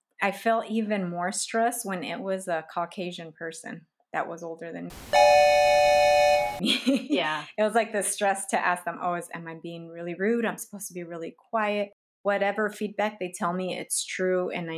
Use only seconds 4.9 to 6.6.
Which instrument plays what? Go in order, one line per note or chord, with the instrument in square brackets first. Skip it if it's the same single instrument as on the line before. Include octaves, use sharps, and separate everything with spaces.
[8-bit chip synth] D5 F#5 G#5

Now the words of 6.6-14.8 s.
me. Yeah. it was like the stress to ask them, oh, is, am I being really rude? I'm supposed to be really quiet whatever feedback they tell me, it's true, and I